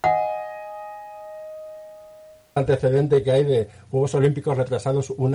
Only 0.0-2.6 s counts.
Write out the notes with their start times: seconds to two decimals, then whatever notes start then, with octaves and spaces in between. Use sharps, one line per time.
0.04 D#5 F#5 G#5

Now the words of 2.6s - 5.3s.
antecedente que hay de Juegos Olímpicos retrasados un